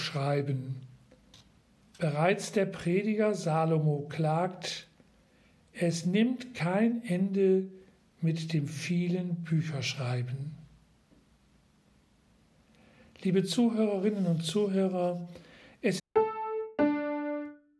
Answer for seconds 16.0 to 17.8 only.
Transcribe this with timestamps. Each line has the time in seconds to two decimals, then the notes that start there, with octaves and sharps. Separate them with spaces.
16.16 A4
16.79 D4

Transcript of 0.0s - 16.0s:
schreiben. Bereits der Prediger Salomo klagt, es nimmt kein Ende mit dem vielen Bücherschreiben. Liebe Zuhörerinnen und Zuhörer, es